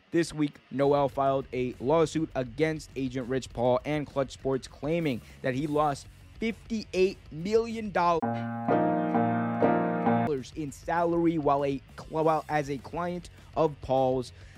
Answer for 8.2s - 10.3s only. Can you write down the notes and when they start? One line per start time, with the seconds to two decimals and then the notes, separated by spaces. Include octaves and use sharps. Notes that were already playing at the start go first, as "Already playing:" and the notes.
8.22 A#2
8.68 F3 A#3 D#4
9.14 A#2
9.60 F3 A#3 D#4
10.06 A#2